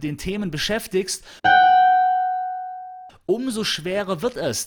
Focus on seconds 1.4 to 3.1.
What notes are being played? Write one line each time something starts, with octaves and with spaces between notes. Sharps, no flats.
F#5 G5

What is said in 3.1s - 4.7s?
umso schwerer wird es.